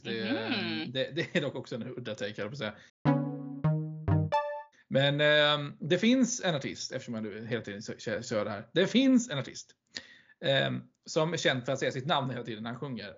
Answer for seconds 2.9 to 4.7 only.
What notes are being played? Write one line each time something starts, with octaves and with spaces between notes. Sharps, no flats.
D3 B3 C#4
D#3
G2 D#3
D5 A5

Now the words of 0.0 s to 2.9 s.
Det, mm. det, det är dock också en udda take på säga.